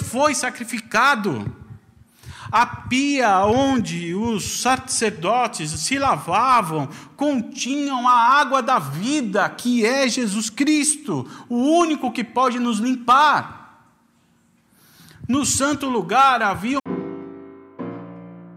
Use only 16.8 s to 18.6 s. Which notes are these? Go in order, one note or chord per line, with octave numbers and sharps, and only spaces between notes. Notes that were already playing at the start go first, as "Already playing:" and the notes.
F#2 C#3 E3 G3
A#1 A#2 A#3 C#4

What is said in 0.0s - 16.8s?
foi sacrificado. A pia onde os sacerdotes se lavavam continham a água da vida, que é Jesus Cristo, o único que pode nos limpar. No santo lugar havia